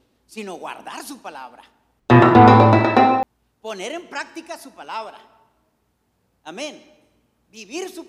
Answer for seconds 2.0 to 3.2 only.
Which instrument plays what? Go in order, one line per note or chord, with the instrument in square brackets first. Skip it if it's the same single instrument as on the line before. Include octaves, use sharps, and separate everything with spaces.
[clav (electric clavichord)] B2 [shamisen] F3
[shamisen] E3
[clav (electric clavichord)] A2 [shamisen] B3
[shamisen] C4
D4
E4
E4
C4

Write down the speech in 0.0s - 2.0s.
sino guardar su palabra,